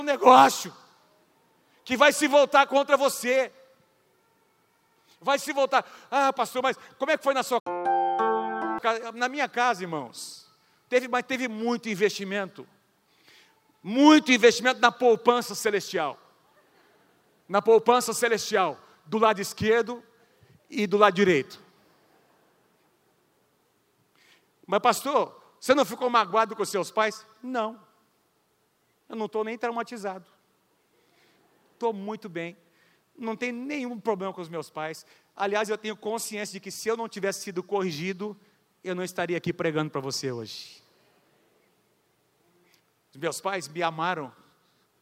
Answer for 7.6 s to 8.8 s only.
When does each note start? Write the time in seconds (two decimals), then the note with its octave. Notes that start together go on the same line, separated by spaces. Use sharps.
7.66 F3
7.85 G5
8.19 A3
8.61 E4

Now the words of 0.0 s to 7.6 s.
negócio que vai se voltar contra você. Vai se voltar. Ah, pastor, mas como é que foi na sua